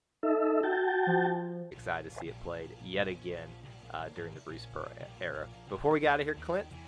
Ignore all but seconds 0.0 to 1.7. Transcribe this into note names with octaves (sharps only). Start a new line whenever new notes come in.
D#4 A4 E5
F#4 G5 A5
F3